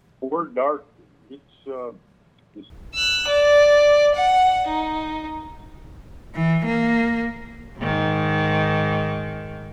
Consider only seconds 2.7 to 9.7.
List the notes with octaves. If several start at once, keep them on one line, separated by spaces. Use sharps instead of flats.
E6 F#6
D5
F#5
D#4
E3
A#3
G#2 D#3